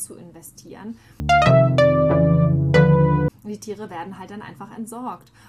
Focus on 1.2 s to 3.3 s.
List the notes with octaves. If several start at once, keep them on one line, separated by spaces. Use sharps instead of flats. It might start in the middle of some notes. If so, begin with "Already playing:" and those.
Already playing: D2
F5
D#5
F2 C3 D#3 E5
D5
F2 C#3 E3
D#2 D3 F3 B4